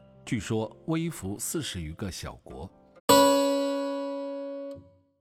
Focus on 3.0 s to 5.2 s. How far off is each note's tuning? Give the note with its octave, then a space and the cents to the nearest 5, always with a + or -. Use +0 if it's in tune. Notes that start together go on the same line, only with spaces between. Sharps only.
C#4 +10 B4 -10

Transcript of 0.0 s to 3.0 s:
据说威服四十余个小国，